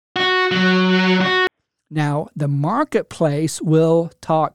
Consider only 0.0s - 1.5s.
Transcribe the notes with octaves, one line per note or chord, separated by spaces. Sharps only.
F#4
F#3
F#4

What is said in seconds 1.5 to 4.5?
Now, the marketplace will talk